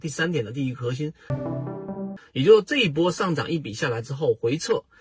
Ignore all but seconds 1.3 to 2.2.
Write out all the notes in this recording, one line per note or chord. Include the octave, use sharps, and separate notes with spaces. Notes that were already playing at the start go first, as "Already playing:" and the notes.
Already playing: C3 D4
E3
G3
G3